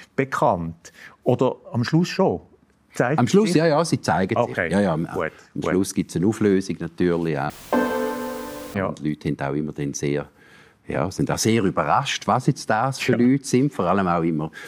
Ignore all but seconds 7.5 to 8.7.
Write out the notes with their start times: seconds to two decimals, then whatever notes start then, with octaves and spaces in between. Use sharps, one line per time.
7.73 B3 D4 A4 C5